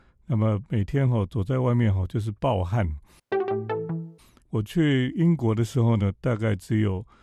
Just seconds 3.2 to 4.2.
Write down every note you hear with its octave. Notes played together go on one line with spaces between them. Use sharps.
A2 G4
F#4
A2 G4
E3 A4
E3